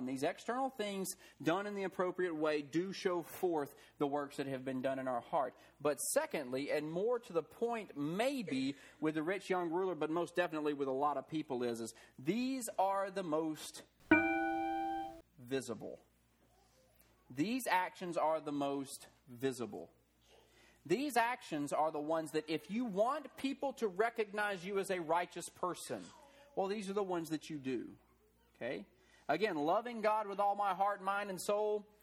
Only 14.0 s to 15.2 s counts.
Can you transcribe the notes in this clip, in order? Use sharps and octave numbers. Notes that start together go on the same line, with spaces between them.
D#4 E4 G5 F#6 D7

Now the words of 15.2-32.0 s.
visible. These actions are the most visible. These actions are the ones that if you want people to recognize you as a righteous person, well, these are the ones that you do. Okay? Again, loving God with all my heart, mind, and soul.